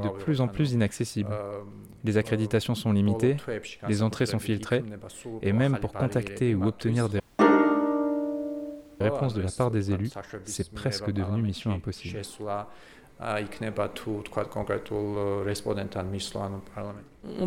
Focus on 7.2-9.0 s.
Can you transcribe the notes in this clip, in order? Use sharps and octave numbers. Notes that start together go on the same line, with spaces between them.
D4 D#4 A#4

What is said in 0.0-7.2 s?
de plus en plus inaccessible. Les accréditations sont limitées, les entrées sont filtrées, et même pour contacter ou obtenir des